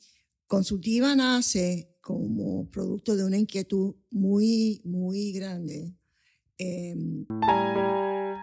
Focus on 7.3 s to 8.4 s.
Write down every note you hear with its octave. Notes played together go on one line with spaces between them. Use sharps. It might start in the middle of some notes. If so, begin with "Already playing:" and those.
Already playing: A2
A5
G3 G#5 A#5
G3